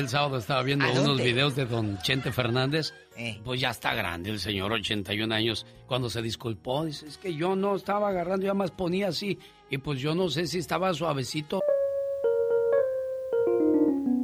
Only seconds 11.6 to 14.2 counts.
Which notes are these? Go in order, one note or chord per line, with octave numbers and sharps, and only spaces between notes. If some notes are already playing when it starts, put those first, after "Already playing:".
D5
C#5
A#4
A#4
C#5
C5
A#4
F4
D#4
D4
C#4
B3